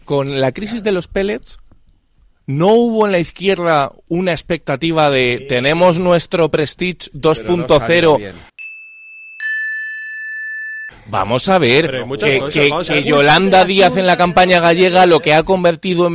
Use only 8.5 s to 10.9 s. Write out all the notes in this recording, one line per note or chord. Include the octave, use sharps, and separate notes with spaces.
E7
A6